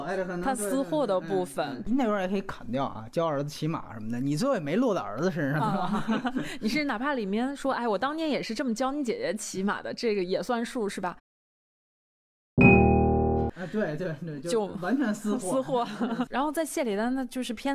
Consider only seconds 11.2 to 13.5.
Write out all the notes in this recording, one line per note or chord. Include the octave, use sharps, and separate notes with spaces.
D#1 D#7